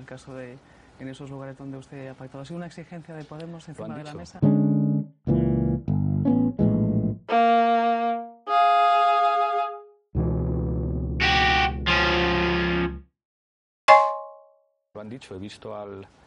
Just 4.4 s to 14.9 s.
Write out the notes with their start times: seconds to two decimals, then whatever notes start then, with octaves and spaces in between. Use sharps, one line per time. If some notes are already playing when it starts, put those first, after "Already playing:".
4.42 D3 G#3 C#4 D4
5.27 C#2 A#2 E3
5.88 G1
6.25 A1 B3 C#4
6.59 A#1 A2 E3 G#3
7.29 A#3
8.48 G#4 F5
10.15 C#2 B2 E3
11.22 F#4 G4
11.88 F3 C#4
13.88 C#5 D#5 G#5 C6 C#6